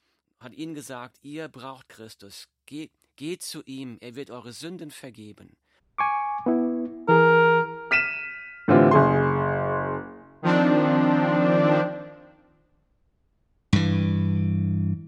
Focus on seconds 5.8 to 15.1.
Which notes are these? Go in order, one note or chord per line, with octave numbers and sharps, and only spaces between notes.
G#5 C#6 D6
B3 E4
E3 G#4 A#4
F6 B6 D#7 E7
A2 D3 E3 C4 F4 G4
F#1 G#4 C6
D#3 F3 C4 D4
G2 E3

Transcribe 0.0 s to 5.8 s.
Hat ihnen gesagt, ihr braucht Christus, geht, geht zu ihm, er wird eure Sünden vergeben.